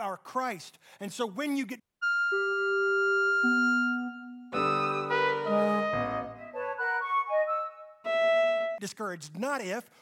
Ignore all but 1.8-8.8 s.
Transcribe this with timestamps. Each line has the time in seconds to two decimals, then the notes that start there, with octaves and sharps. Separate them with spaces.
2.03 F6
2.32 G4
3.43 B3
4.53 D3 G3 B3 G4 D#6 E6
5.10 A#4 B4
5.47 G#3 D#5
5.93 A1 B3
6.34 E5
6.53 B4 C#5 A5
6.78 A#4 F#5 B5 F#6
7.00 C#6
7.29 D#5 G#5
7.47 E6
8.05 E5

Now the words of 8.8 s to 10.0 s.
discouraged, not if,